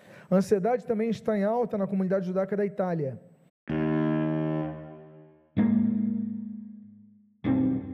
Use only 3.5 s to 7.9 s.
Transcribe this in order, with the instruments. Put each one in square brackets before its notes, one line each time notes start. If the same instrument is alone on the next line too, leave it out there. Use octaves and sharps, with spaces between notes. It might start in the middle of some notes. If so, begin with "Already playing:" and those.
[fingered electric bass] D#2
[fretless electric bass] G#2 G#3 A#3
D#1 B1 G2 C4